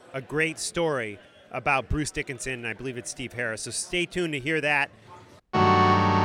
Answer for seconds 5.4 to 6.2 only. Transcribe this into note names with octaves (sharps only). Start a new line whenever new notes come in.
G2 D#3 F#3 A3 F#4